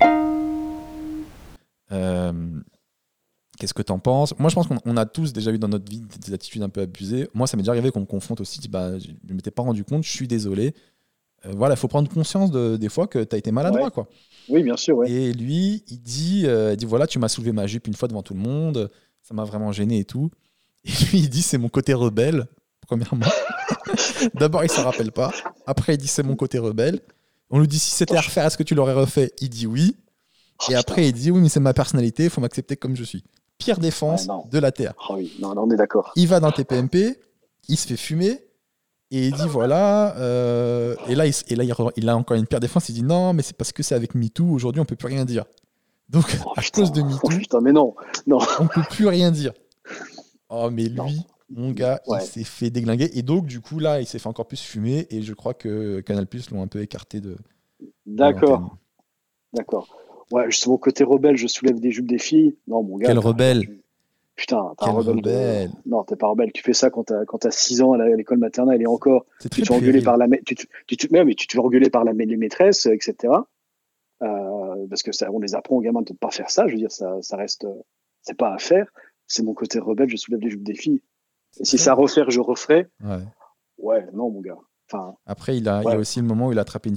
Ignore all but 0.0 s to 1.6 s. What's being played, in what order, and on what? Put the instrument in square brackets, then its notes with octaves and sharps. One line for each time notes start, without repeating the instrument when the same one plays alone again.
[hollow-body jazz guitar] D#4 F5